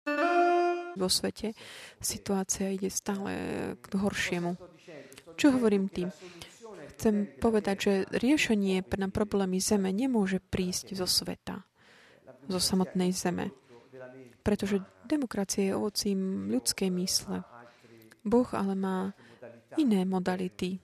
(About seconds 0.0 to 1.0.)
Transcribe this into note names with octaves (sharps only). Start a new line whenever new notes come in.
D4
D4
F4